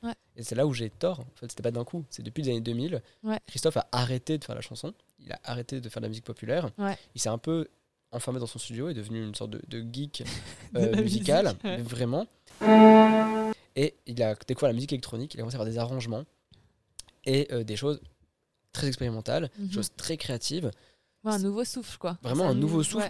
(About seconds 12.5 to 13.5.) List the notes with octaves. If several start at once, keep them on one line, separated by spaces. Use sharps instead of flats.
A3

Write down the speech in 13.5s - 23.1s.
Et il a découvert la musique électronique. Il a commencé à faire des arrangements et euh, des choses très expérimentales, Mhm. des choses très créatives. Ouais, un nouveau souffle, quoi. Vraiment un nouveau souffle, ouais.